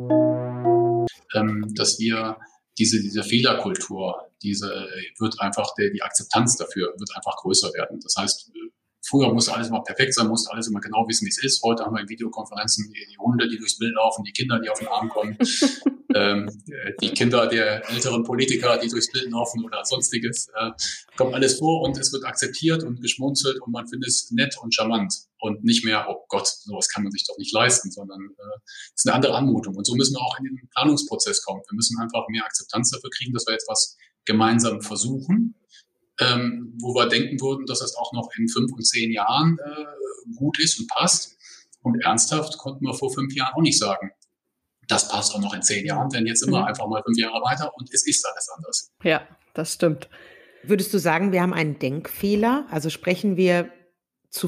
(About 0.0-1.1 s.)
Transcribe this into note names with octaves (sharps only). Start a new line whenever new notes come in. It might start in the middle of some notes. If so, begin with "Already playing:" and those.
Already playing: B2
D#4 D#5
F4 F5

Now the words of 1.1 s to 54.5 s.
ähm, dass wir diese, diese Fehlerkultur, diese wird einfach, der, die Akzeptanz dafür wird einfach größer werden. Das heißt, Früher musste alles immer perfekt sein, musste alles immer genau wissen, wie es ist. Heute haben wir in Videokonferenzen die, die Hunde, die durchs Bild laufen, die Kinder, die auf den Arm kommen, ähm, die Kinder der älteren Politiker, die durchs Bild laufen oder sonstiges. Äh, kommt alles vor und es wird akzeptiert und geschmunzelt und man findet es nett und charmant und nicht mehr, oh Gott, sowas kann man sich doch nicht leisten, sondern äh, ist eine andere Anmutung. Und so müssen wir auch in den Planungsprozess kommen. Wir müssen einfach mehr Akzeptanz dafür kriegen, dass wir jetzt was gemeinsam versuchen ähm, wo wir denken würden, dass das auch noch in fünf und zehn Jahren äh, gut ist und passt. Und ernsthaft konnten wir vor fünf Jahren auch nicht sagen, das passt auch noch in zehn Jahren, denn jetzt sind wir mhm. einfach mal fünf Jahre weiter und es ist alles anders. Ja, das stimmt. Würdest du sagen, wir haben einen Denkfehler? Also sprechen wir zu